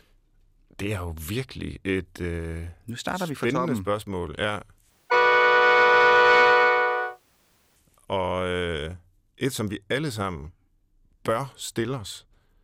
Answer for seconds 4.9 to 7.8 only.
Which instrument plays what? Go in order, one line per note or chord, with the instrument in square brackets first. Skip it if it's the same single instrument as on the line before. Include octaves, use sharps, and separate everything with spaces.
[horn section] F#4 A4 B4 D5 D#5 F#5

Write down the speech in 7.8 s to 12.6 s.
Og øh, et, som vi alle sammen bør stille os.